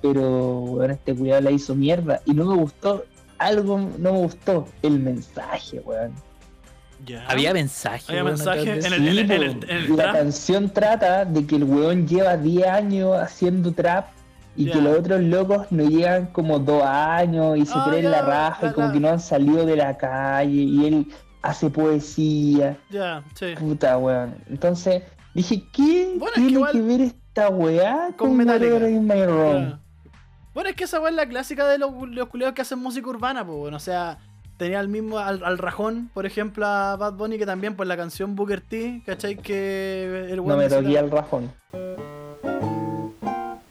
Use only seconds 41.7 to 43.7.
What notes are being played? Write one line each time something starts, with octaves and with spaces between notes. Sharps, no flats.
F#3
D3
C#4 D#4 F#4 F5
A2 D#3 E5 A5
A#3 B3 F4 G5